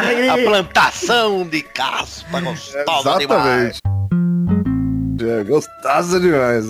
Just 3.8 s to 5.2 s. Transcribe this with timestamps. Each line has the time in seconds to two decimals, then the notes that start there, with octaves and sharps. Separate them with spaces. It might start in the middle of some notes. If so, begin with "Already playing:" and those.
3.85 G2
4.12 F3
4.47 F#2 F#3 G#3
4.65 A1 C4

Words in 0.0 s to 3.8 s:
Ah, A plantação de caspa gostosa demais.